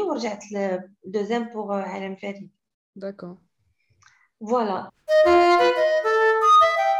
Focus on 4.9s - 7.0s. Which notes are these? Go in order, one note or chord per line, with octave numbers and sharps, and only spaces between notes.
D#5
F4
B4
D#5
A4
D#6
E5
G5